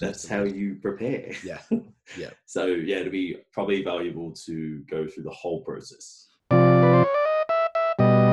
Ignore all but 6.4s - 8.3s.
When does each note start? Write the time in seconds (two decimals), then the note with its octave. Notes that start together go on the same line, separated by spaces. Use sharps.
6.51 C3 F3 D5
6.83 B4
6.93 C5
7.04 C#5
7.14 D5
7.25 D#5
7.49 E5
7.75 E5
7.99 B2 G3 D#5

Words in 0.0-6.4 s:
Saying. That's how do. you prepare. Yeah. Yeah. So yeah, it'd be probably valuable to go through the whole process.